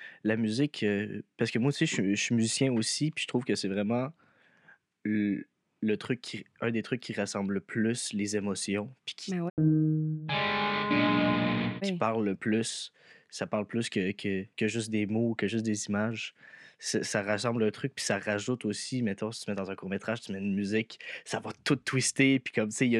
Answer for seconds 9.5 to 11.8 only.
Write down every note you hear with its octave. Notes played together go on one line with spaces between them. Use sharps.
D#3
D3 G3 G#3 G#5
B1 A#2 D4